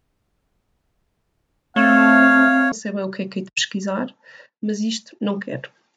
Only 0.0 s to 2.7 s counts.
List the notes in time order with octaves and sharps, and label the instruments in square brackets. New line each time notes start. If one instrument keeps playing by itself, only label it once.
[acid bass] A3 [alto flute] C4 [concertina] C#5 [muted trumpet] F5